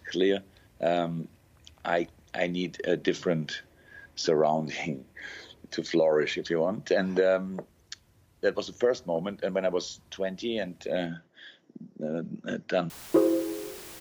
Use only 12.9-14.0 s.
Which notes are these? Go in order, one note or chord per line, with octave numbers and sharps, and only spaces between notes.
E4 F#4 G#4 C5